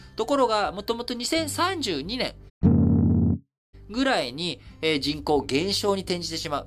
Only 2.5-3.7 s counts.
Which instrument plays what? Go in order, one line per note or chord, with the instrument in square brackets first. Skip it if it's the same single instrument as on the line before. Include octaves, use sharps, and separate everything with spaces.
[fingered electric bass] F2 G#2 C#3 A#3